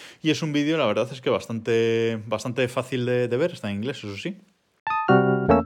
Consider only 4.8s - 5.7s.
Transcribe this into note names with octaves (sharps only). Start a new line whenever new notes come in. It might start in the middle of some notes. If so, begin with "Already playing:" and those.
A5 D#6
C3 G3 F#4 F6
E2 A3 A#3 C#4 E6